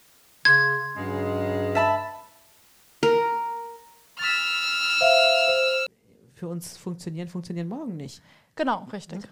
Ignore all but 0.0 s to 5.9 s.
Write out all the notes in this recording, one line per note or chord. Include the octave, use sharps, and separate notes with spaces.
C#3 C6 G#6
G2 C#3 F#3 G#3
E5 A5 B5
A#4
E6 F6 A6 B6
C5 E5 F5
C5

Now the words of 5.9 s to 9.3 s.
für uns funktionieren, funktionieren morgen nicht. Genau, richtig.